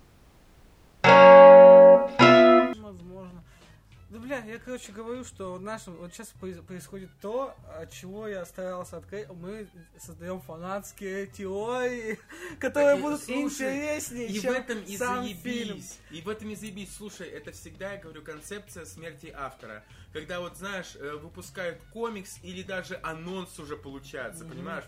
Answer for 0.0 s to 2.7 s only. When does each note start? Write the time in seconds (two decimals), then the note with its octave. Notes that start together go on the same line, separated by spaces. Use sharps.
1.04 F#3 A#3 C#4
2.19 B3 F4 E5